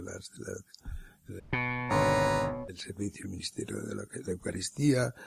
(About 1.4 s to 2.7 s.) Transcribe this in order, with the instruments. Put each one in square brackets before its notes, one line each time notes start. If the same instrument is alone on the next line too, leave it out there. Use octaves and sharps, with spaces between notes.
[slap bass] B2
[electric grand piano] G#1 D3 C6 [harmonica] B4 A#5 [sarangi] C#5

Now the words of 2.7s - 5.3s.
el servicio, el ministerio de la, la, Eucaristía,